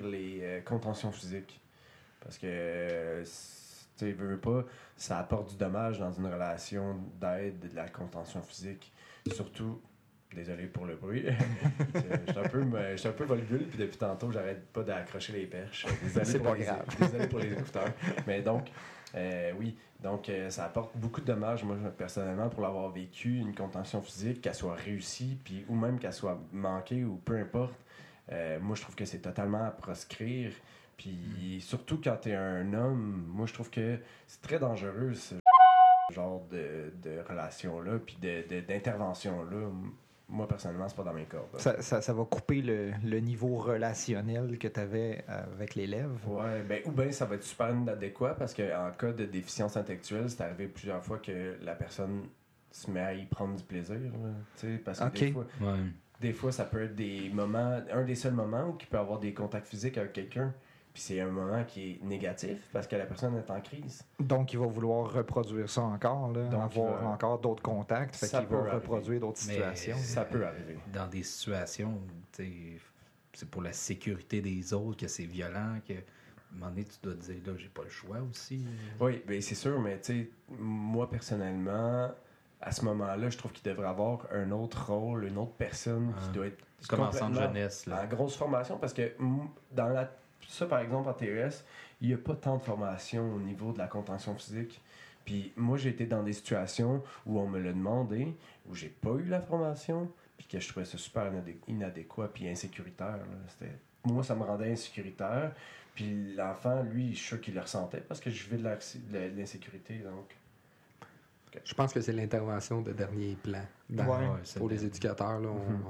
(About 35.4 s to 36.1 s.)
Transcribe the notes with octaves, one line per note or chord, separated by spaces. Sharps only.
F#5
C6
F#5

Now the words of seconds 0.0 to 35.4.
les euh, contentions physiques. Parce que, euh, tu veux pas, ça apporte du dommage dans une relation d'aide de la contention physique. Surtout, désolé pour le bruit, je suis un peu, je suis un peu volubile, puis depuis tantôt, j'arrête pas d'accrocher les perches. Désolé C'est pour pas les- grave. Désolé pour les écouteurs. Mais donc, euh, oui, donc euh, ça apporte beaucoup de dommages, moi personnellement, pour l'avoir vécu, une contention physique, qu'elle soit réussie, puis, ou même qu'elle soit manquée, ou peu importe. Euh, moi, je trouve que c'est totalement à proscrire. Puis surtout quand tu es un homme, moi je trouve que c'est très dangereux ce